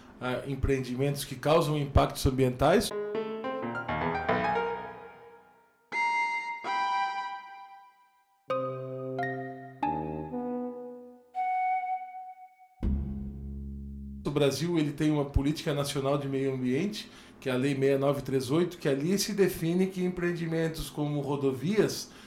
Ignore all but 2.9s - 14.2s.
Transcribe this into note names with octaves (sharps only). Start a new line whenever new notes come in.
G#3
A3
C4
A#2
F6
D#2
E2
G5
B1
G#5
A#4
A#5 C7
G5 B5
C3 C5 D#6
F5 A#6
D#2 D4 G#5 A5
B3
F#5
C#2 G#3